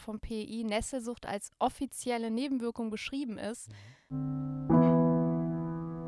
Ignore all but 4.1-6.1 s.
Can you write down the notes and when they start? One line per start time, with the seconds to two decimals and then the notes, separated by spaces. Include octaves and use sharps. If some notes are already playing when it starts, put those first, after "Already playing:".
Already playing: D3 C4
4.70 E3 B3 E4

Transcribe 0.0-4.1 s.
vom PI Nesselsucht als offizielle Nebenwirkung beschrieben ist. Mhm.